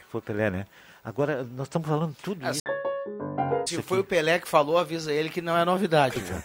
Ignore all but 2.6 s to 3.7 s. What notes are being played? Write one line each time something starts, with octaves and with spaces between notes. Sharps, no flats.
C#5 G#6 A6
C#5
G#3
G1
F#1 F5 G5
G#4 A#4 B4 F5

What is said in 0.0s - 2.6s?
Foi Pelé, né? Agora, nós estamos falando tudo Ah, isso.